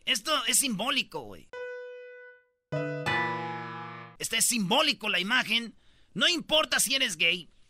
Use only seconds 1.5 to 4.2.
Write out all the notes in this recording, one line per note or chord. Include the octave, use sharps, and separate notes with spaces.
B4
D3 B4 D#5 E5
A#2 E3 B4 G#5 A5 B5